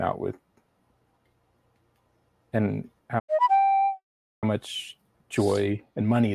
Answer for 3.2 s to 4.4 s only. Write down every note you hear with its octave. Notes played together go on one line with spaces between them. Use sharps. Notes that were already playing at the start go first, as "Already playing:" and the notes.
D#5
B5
G5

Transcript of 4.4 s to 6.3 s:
much joy and money